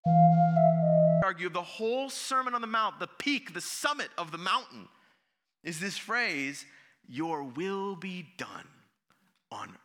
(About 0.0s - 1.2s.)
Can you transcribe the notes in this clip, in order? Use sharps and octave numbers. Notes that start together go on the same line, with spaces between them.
E3 F5
F5
E5
D#5
E5